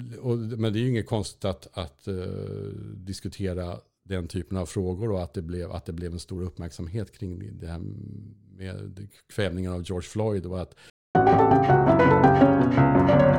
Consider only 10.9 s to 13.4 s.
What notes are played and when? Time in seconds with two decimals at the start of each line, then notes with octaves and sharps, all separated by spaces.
11.15 A1 F#4 F#5
11.26 G4 G5
11.33 A1
11.38 A4 A5
11.51 C#3 G4 G5
11.69 C#2 F#4 F#5
11.86 F#2 E4 E5
11.99 B4 B5
12.05 F#1
12.11 A4 A5
12.23 C#3 G4 G5
12.41 C#3 C#4 C#5
12.59 B2
12.77 C#2
12.95 F#2
13.08 G1 D5
13.19 C#5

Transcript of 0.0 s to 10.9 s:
och, men det är ju inget konstigt att, att uh, diskutera den typen av frågor och att det, blev, att det blev en stor uppmärksamhet kring det här med kvävningen av George Floyd och att